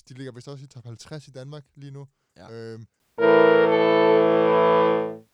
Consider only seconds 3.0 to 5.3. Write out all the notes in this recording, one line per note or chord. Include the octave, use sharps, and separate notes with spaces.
A2 E3 A#4
A4